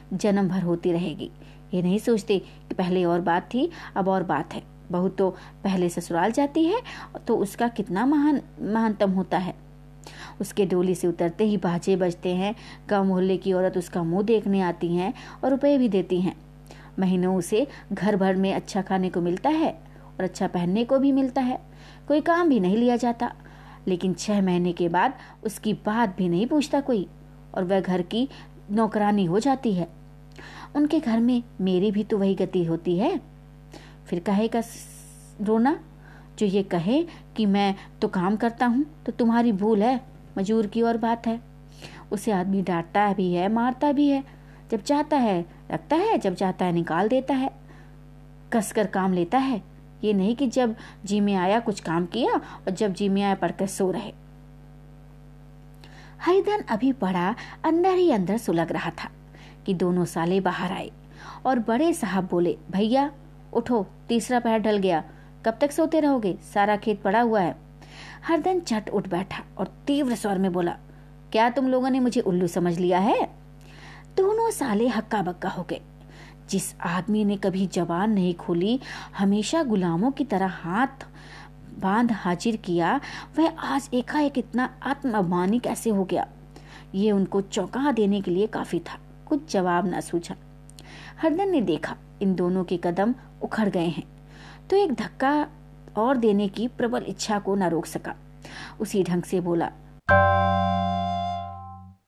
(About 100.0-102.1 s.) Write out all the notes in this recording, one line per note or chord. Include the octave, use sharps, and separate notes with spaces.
F#2 F#3 D5 F5 G5 C6 E6 G6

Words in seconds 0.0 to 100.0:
जन्म भर होती रहेगी। ये नहीं सोचते कि पहले और बात थी, अब और बात है। बहुत तो पहले ससुराल जाती है तो उसका कितना महान, महानतम होता है। उसके डोली से उतरते ही बाजे बजते हैं, गाँव मोहल्ले की औरत उसका मुँह देखने आती हैं और रुपए भी देती हैं। महीनों उसे घर भर में अच्छा खाने को मिलता है और अच्छा पहनने को भी मिलता है। कोई काम भी नहीं लिया जाता। लेकिन छह महीने के बाद उसकी बात भी नहीं पूछता कोई, और वह घर की नौकरानी हो जाती है। उनके घर में मेरी भी तो वही गति होती है। फिर कहेगा, रोना, जो ये कहे कि मैं तो काम करता हूँ तो तुम्हारी भूल है, मजूर की और बात है। उसे आदमी डांटता भी है, मारता भी है। जब चाहता है, रखता है, जब चाहता है, निकाल देता है। कसकर काम लेता है। ये नहीं कि जब जी में आया, कुछ काम किया और जब जी में आया पढ़कर सो रहे। हरिधन अभी बड़ा अंदर ही अंदर सुलग रहा था कि दोनों साले बाहर आए और बड़े साहब बोले, भैया, उठो, तीसरा पैर ढल गया। कब तक सोते रहोगे? सारा खेत पड़ा हुआ है। हरदन चट उठ बैठा और तीव्र स्वर में बोला, क्या तुम लोगों ने मुझे उल्लू समझ लिया है? दोनों साले हक्का बक्का हो गए। जिस आदमी ने कभी जबान नहीं खोली, हमेशा गुलामों की तरह हाथ बाँध हाजिर किया, वह आज एकाएक इतना आत्माभिमानी कैसे हो गया? ये उनको चौंका देने के लिए काफ़ी था, कुछ जवाब न सूझा। हरदन ने देखा, इन दोनों के कदम उखड़ गए हैं। तो एक धक्का और देने की प्रबल इच्छा को न रोक सका। उसी ढंग से बोला,